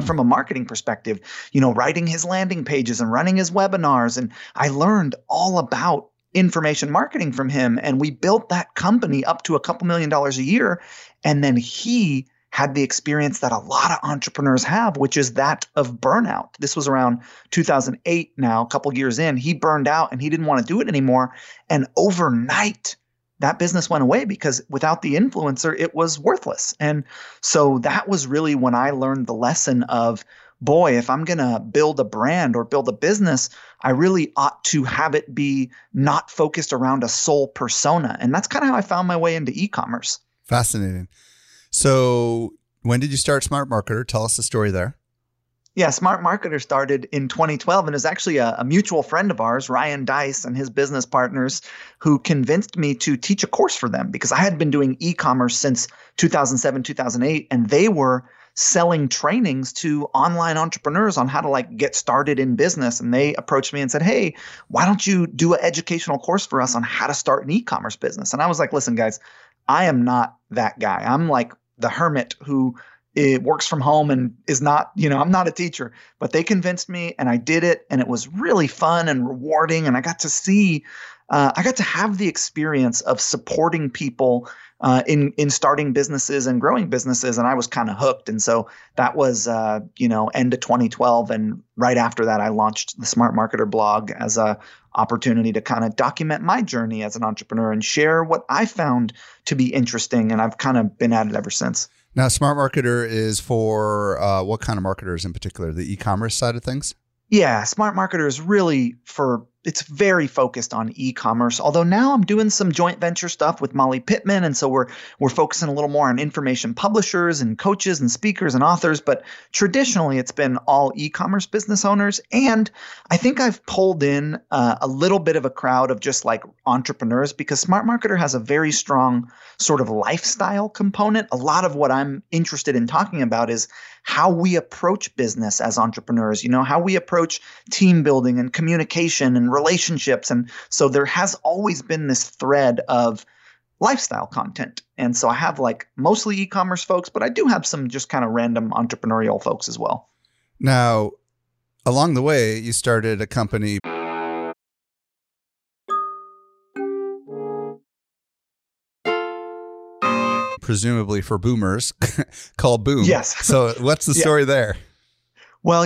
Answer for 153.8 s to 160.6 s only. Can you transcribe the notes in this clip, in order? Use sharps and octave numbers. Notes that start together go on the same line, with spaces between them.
E2
G4 D5 D#6
C#4 G4 G5
D3 A#3 G#4
F4 A4 F5
G2 A#2 C5 D#6